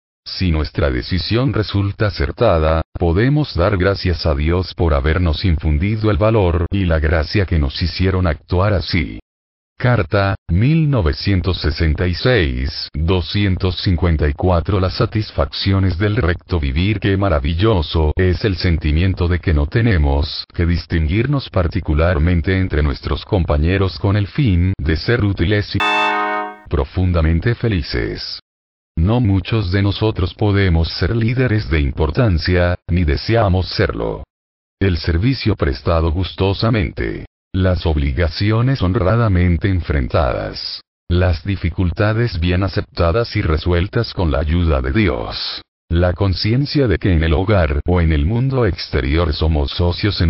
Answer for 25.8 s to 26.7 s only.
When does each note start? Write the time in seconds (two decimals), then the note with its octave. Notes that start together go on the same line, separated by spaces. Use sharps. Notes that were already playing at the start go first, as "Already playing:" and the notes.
Already playing: G#3 D#4 F#4 A5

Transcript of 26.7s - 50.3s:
profundamente felices. No muchos de nosotros podemos ser líderes de importancia, ni deseamos serlo. El servicio prestado gustosamente las obligaciones honradamente enfrentadas. Las dificultades bien aceptadas y resueltas con la ayuda de Dios. La conciencia de que en el hogar o en el mundo exterior somos socios en